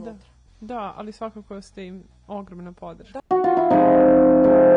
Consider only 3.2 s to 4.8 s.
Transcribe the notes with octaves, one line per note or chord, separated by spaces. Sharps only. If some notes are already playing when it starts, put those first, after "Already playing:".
F#4
F4
E4
C3 F3 G#3 D#4
C3 F3 G#3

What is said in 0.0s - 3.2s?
unutra. Da, ali svakako ste im ogromna podrška.